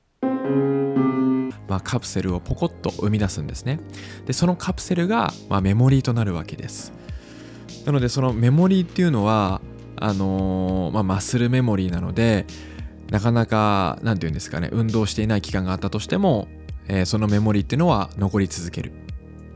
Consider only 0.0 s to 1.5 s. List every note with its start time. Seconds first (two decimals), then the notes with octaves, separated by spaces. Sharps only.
0.23 C4
0.44 C#3
0.96 C3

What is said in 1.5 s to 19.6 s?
まあ、カプセルをポコッと生み出すんですね。でそのカプセルが、まあ、メモリーとなるわけです。なのでそのメモリーっていうのはあのー、まあ、マッスルメモリーなのでなかなか何て言うんですかね運動していない期間があったとしても、えー、そのメモリーっていうのは残り続ける。